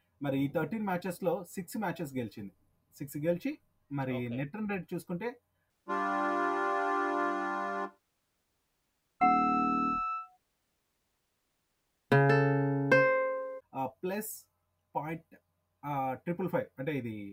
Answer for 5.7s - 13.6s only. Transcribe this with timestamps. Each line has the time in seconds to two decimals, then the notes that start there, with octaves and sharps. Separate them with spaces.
5.89 G3 D4 F4
9.21 D#1 F#5 E6
12.12 C#3
12.29 A4
12.92 C5